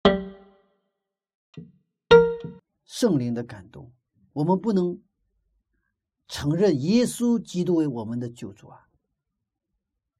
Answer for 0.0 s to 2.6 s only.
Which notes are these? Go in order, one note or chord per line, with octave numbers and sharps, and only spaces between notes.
G3
A#4